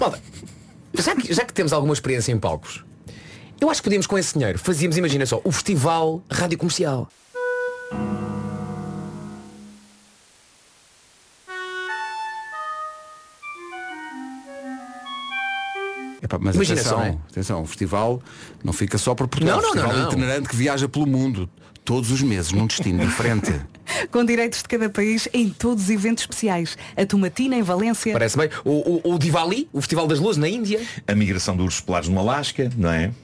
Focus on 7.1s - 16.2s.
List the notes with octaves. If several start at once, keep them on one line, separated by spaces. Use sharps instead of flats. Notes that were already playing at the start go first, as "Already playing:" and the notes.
B4
C#2 G#2 D#3 G3 B3
F#4
A5
D#5
D6
F4
F#5
D#4
C4
C#5
C4
B3
C#6
G5
G4
C4